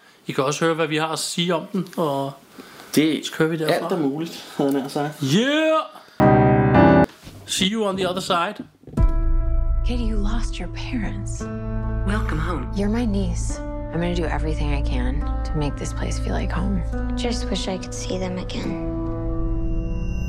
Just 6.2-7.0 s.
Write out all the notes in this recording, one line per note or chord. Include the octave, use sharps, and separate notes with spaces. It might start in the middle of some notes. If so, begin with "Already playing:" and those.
Already playing: C#2 B2 G3 D#4
F2 C#3 E3 G3 D4